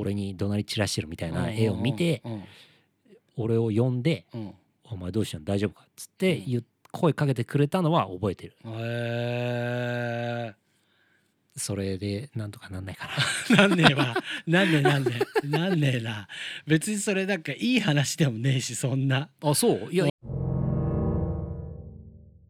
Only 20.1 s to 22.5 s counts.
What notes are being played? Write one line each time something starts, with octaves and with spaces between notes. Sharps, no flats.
F1 D2 G2 D#3 E3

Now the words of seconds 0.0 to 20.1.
俺に怒鳴り散らしてるみたいな絵を見てうん俺を呼んでうん「お前どうしたの大丈夫か?」っつって声かけてくれたのは覚えてる。へそれでなんとかなんないかえ なんねえわ。なんねえなんねえ。なんねえな。別にそれなんかいい話でもねえしそんな。なあそう？いやうん。